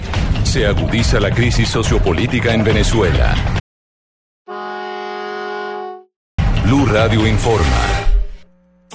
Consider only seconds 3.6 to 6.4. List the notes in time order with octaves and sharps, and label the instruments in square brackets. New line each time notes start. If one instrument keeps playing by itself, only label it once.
[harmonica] G#3 F#4 G#4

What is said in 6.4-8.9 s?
Blue Radio informa.